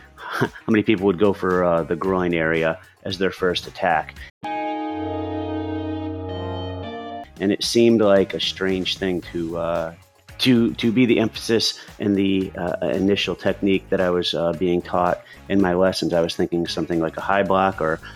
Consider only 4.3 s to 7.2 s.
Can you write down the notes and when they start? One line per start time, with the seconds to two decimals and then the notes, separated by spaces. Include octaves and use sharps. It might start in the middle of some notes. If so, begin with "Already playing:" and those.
4.44 D#4 F4 A4 D#5 G#5
4.92 F#2
6.29 F3 G3 D#5
6.83 A#3 D4 D5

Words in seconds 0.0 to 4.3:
how many people would go for uh, the groin area as their first attack?